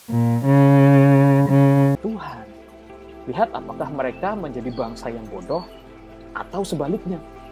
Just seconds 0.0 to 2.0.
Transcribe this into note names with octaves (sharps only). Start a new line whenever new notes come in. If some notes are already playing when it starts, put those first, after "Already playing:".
A#2
C#3
C#3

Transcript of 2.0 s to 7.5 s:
Tuhan. Lihat apakah mereka menjadi bangsa yang bodoh atau sebaliknya